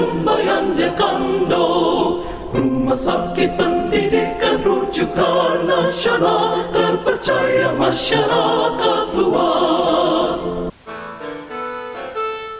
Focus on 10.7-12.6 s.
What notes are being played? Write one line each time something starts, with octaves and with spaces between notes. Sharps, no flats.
E2 A3
D3 E3 A#4
B3 A4
E2 A2 F#3 A3 C4 F5
A4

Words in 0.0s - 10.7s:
Rumbayan Dekando Rumah sakit pendidikan rujukan nasional Terpercaya masyarakat luas.